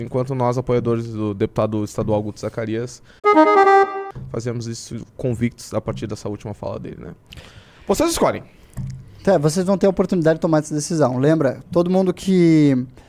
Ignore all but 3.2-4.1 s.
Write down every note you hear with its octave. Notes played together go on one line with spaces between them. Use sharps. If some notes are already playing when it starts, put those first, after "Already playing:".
G#4
D#4
G#4
G4
G4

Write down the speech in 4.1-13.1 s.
fazemos isso convictos a partir dessa última fala dele, né? Vocês escolhem. É, vocês vão ter a oportunidade de tomar essa decisão. Lembra, todo mundo que